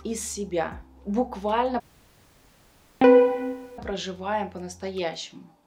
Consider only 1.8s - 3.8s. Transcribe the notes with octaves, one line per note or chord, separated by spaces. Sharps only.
C4 B4